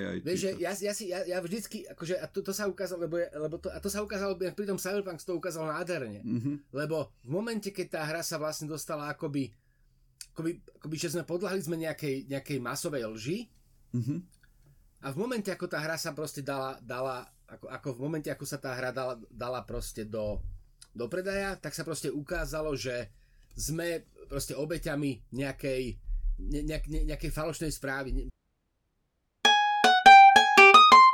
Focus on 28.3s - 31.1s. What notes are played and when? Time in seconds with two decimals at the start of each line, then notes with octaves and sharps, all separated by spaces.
29.45 G#5
29.84 F#5
30.06 G5
30.36 G#5
30.57 G4
30.74 D#6
30.92 C6